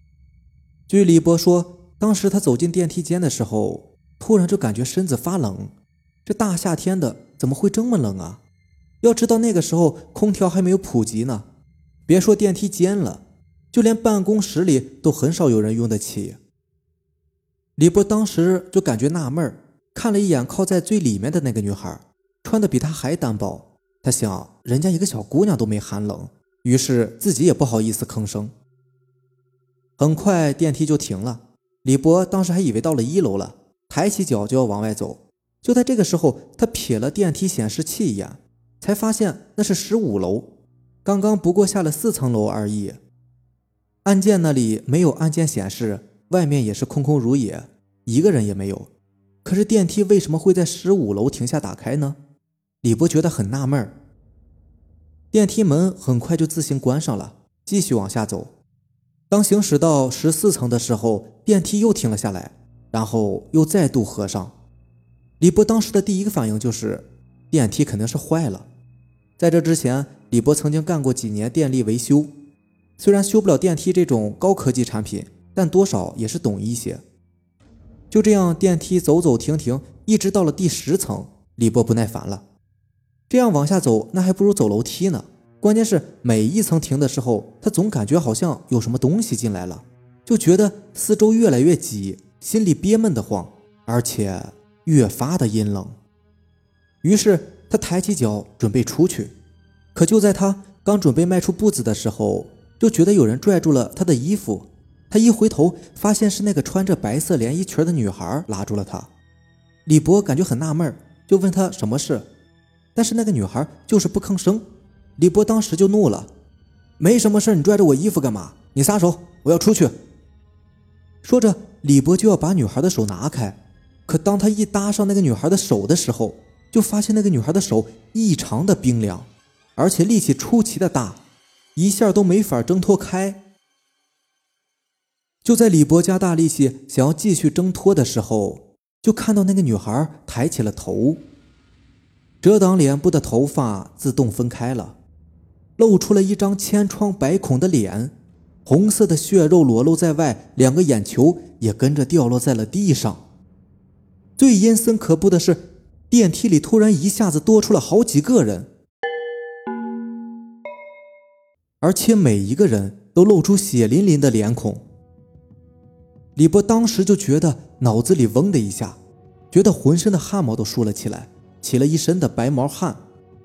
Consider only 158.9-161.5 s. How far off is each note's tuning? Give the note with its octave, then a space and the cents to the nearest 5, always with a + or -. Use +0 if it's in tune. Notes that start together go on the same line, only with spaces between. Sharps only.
A#4 +40
A#3 -15
D5 +0